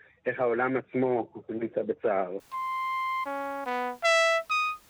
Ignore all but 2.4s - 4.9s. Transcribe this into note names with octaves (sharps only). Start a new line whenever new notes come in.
C6
C#4
B3
E5
D#6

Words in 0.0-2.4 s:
איך העולם עצמו נמצא בצער.